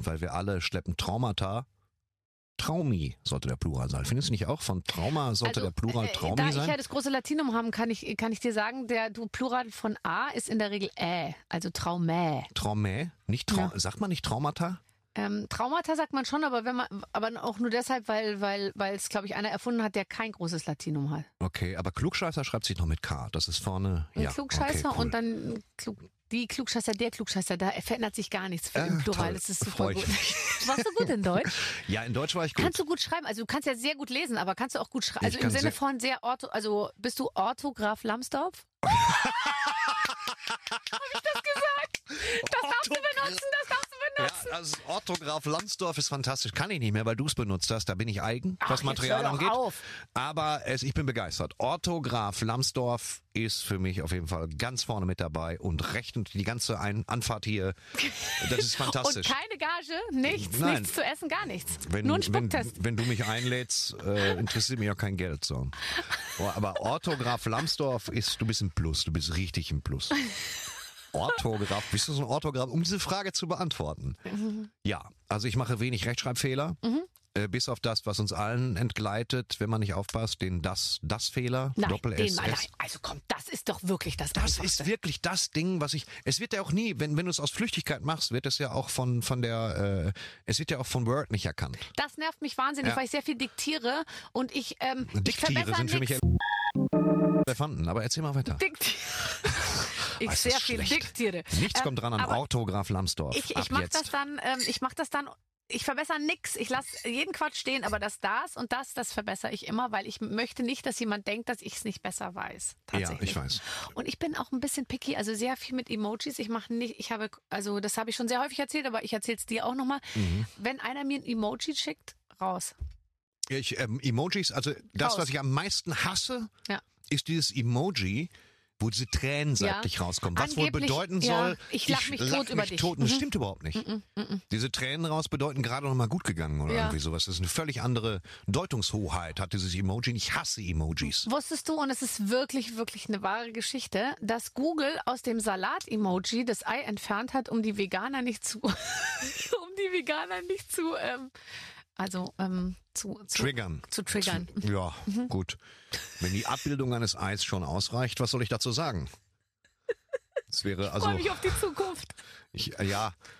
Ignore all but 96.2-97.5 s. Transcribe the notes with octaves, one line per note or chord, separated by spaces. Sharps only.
E2 B2 F3
G#5 A#5 G#6 A6
D3 G3 C4
E3 F#3 D4 D#4 A4 D#5